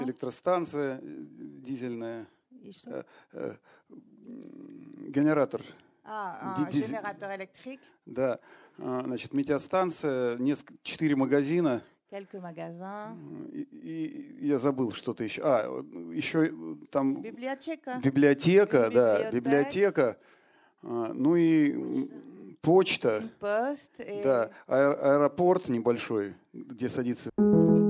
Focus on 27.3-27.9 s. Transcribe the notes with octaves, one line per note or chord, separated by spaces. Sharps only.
G#3
E3
G#3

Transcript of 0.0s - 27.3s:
электростанция э, дизельная, Ils sont- э, э, генератор, Ah, Di- un dis- générateur électrique, да, А, значит, метеостанция, несколько, четыре магазина. И, и я забыл что-то еще. А, еще там Bibliothèque. библиотека, Une да, библиотека. библиотека, а, ну и почта. Et... да, аэ- аэропорт небольшой, где садится